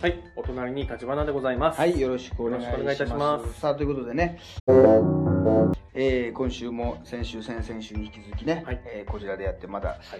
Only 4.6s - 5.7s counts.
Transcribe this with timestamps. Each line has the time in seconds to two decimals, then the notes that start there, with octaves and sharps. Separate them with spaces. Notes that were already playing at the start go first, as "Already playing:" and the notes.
4.68 F#2 C3
4.83 A2
4.98 D#3 F#3
5.26 F#2
5.45 A2
5.55 D#3 F#3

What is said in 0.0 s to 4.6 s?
はい。お隣に立花でございます。はい、よろしくお願いします。いいたしますさあ、ということでね、